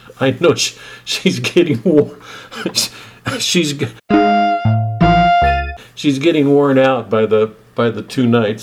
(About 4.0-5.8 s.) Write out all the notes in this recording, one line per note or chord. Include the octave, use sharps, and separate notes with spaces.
G#3 D#4 F5
A2
A1 E3 F3 F5
C#2 A6 D#7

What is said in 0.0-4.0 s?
I know she, she's getting she's